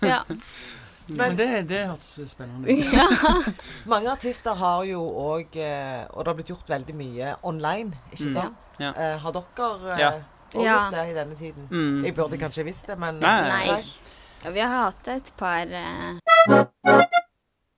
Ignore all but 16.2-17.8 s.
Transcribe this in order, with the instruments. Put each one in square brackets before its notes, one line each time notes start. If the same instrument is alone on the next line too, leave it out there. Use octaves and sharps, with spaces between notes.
[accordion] E5
B2 G#3 C#4
B2 G#3 C#4 F#5
F5
F5